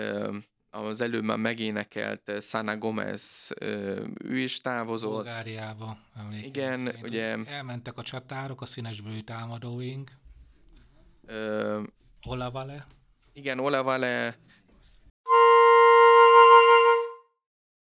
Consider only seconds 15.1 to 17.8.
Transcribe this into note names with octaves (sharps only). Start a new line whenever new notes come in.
A#4 C6